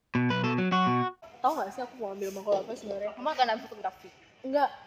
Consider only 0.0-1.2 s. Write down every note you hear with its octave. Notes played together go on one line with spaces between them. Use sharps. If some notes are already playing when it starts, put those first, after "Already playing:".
B2
B1 B4
B2 A4
F#3
F#3 F#4
B2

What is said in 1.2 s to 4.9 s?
tau gak sih aku mau ambil makul apa sebenarnya? Kamu kan ambil fotografi enggak